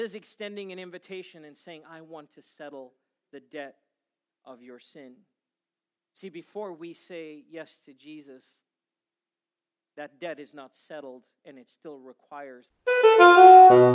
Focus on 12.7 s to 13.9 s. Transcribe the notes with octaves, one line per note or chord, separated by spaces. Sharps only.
B4
A4
F4
F#4
B2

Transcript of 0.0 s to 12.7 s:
is extending an invitation and saying, I want to settle the debt of your sin. See, before we say yes to Jesus, that debt is not settled and it still requires